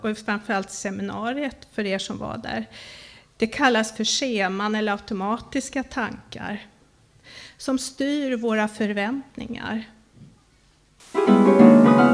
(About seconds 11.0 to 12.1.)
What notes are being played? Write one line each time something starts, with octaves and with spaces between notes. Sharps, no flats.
E4 F4 G4 G#4
G3 G#3 B3 E4 G#4 B4
C#4 F4 G4 C#5
D#3 F#3 G#3 A#3 D4 D#4
C#3 F3 B4 G#5 D#6
B3 E4 F#5 F6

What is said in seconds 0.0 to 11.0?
och framförallt seminariet för er som var där. Det kallas för scheman eller automatiska tankar som styr våra förväntningar.